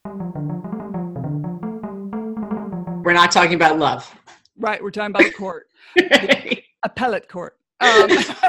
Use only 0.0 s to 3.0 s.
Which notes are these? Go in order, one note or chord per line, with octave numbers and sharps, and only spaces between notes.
G3
F3
D3
F3
G3
A3
G3
F3
C3
D3
F3
A3
G3
A3
A3
G3
A3
G3
F3
F3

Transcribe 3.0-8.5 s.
We're not talking about love. Right. We're talking about court. appellate court. Um,